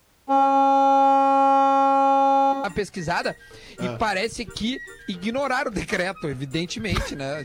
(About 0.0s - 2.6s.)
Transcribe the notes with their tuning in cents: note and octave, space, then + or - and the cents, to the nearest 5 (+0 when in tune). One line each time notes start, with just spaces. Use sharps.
C#4 -25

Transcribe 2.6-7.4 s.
uma pesquisada Ah. e parece que ignoraram o decreto, evidentemente, né?